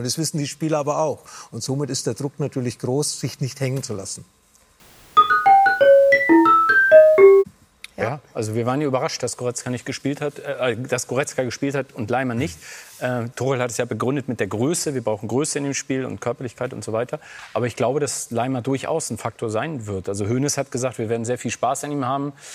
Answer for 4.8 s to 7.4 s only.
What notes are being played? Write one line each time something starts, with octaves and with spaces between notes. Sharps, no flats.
D#6
F#6
G5
F#6
C#5
B6
E4
E6
G6
D#5
G4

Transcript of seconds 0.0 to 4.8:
Und das wissen die Spieler aber auch. Und somit ist der Druck natürlich groß, sich nicht hängen zu lassen.